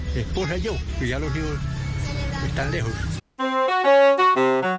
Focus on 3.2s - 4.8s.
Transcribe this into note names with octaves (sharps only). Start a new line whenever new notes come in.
C4
F#4
C#4
F#4
C3
F#3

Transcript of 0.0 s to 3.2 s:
esposa y yo, que ya los hijos están lejos.